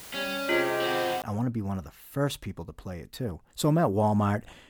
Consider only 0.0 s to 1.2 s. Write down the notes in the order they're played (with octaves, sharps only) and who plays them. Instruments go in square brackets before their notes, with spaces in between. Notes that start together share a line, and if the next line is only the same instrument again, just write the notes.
[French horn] G3 [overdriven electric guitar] C#4
[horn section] C3 G#3 G4 [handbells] F4 C5 [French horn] D#5
[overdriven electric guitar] C4 F#4